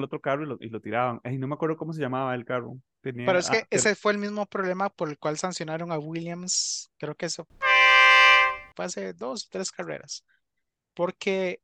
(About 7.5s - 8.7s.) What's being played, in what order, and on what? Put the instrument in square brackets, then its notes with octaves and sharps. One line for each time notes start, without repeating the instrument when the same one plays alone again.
[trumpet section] G4 C5 D5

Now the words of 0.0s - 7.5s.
otro carro y lo, y lo tiraban. Ay, no me acuerdo cómo se llamaba el carro. Tenía, Pero es que ah, pero- ese fue el mismo problema por el cual sancionaron a Williams, creo que eso